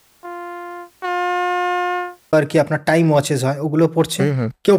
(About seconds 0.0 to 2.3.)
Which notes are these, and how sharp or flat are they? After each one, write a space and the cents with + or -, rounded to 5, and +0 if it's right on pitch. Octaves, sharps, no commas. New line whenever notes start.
F4 +0
F4 +40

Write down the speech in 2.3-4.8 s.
আর কি আপনার টাইম ওয়াচেস হয় ওগুলো পড়ছে কেউ